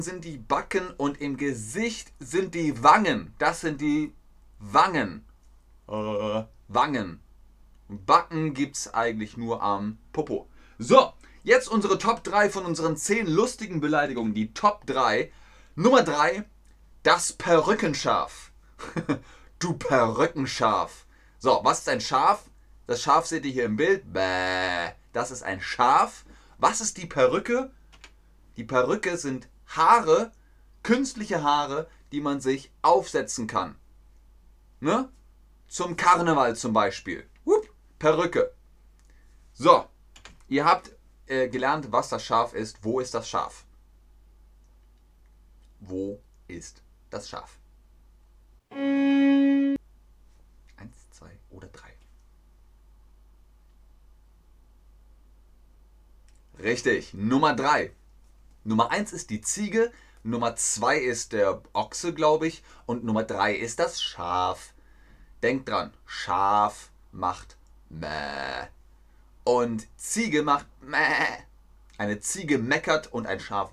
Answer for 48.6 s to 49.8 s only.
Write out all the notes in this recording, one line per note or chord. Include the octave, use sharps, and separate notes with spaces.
C#4